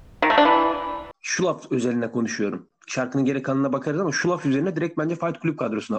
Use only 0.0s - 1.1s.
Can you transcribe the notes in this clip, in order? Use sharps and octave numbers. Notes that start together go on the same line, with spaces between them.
D#3
A3
D4
E3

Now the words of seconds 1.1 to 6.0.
Şu laf özeline konuşuyorum. Şarkının geri kalanına bakarız ama şu laf üzerine direkt bence Fight Club kadrosuna.